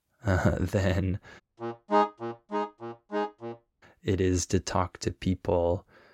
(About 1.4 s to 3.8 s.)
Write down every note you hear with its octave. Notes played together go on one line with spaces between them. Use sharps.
A#2
G#3 D#4 G#4
A#2
G#3 D#4 G#4
A#2
G#3 D#4 G#4
A#2